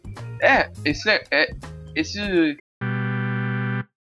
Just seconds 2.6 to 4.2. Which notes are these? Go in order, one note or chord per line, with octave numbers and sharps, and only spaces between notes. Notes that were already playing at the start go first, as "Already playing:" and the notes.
B2 G3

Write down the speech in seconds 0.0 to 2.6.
É, esse é, é- esse,